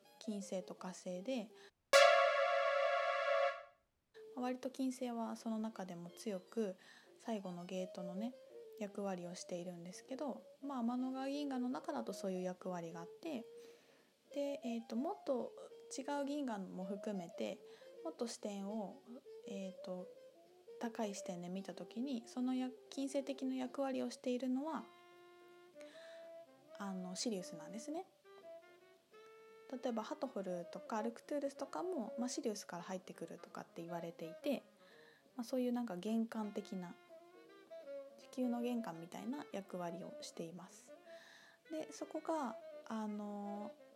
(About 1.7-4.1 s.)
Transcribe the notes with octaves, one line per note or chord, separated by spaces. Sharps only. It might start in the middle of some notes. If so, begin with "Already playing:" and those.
C#5 D5 E5 F5